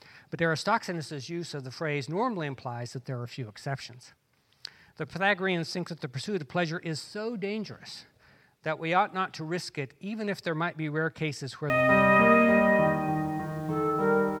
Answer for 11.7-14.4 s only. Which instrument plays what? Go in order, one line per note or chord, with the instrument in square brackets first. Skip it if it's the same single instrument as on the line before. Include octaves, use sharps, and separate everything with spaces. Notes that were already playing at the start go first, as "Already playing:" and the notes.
Already playing: [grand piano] C3 [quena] D#5
[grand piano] G3
A#3
G3
D#3
D#3
D#3
[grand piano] D#3 [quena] A4
[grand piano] G3 [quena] A#4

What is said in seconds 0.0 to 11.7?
but Aristoxenus' use of the phrase normally implies that there are few exceptions. The Pythagoreans think that the pursuit of pleasure is so dangerous that we ought not to risk it, even if there might be rare cases where